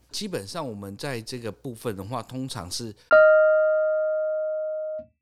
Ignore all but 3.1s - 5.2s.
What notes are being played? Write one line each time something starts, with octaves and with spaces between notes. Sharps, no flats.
D#5 F6